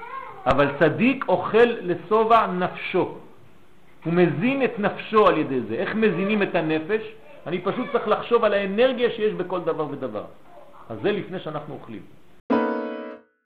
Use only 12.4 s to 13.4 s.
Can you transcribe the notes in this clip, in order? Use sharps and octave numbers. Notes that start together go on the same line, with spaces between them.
A#3 B3 C#4 D#4 A4 B4